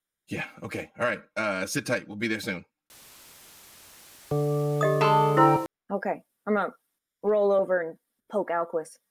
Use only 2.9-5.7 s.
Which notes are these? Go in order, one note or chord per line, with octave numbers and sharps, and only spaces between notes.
D3
G4 D#5 D#6
G#3 A4 B5 C6
E4 C5 G5 A#5 C6 E6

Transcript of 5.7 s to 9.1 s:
Okay. I'm gonna roll over and poke Alquist.